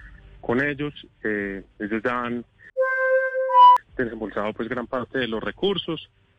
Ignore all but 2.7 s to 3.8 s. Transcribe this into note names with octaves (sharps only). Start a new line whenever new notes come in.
C5
B5